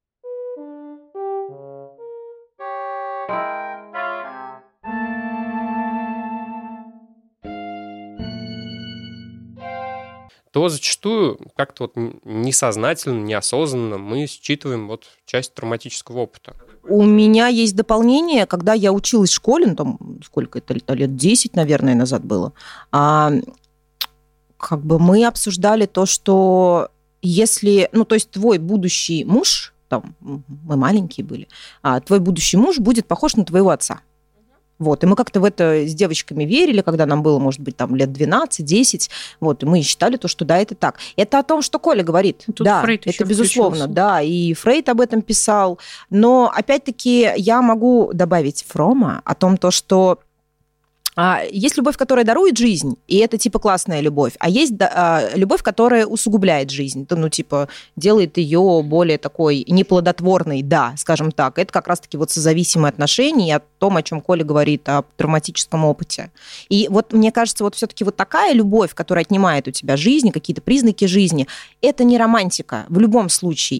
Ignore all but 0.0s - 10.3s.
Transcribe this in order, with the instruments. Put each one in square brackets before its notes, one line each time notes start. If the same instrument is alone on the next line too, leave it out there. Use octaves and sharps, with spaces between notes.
[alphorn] B4
D4
G4
C#3
A#4
[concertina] G4 C#5
[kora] G#3 E4 [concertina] A#4 G5
[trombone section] F4 [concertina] C#5 E5 B5
[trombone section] C3 [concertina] G#5
[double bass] A3 A#3 [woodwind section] A5
[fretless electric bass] G#2 [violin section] F5
[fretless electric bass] F#2 A#2 A3 [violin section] F#6 C#7
[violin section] C5 F5 G5